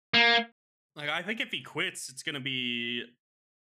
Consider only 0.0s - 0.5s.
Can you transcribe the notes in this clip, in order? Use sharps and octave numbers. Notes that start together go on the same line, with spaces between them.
A#3